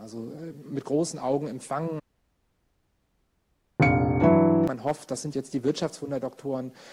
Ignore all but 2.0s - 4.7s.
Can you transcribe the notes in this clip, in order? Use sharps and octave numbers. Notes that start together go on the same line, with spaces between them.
F1 A#1 F5 C#7
G2 E3 F#3 E4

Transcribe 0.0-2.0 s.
Also äh, mit großen Augen empfangen.